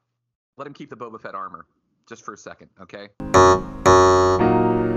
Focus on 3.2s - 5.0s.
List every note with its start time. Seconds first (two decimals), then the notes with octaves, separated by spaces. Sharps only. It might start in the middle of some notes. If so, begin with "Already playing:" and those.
Already playing: D#3 G#3 C4
3.34 F#2
3.86 F#2
4.39 A#2 F#3 A#3 D#4 F#4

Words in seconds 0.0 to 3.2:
let him keep the Boba Fett armor just for a second, okay?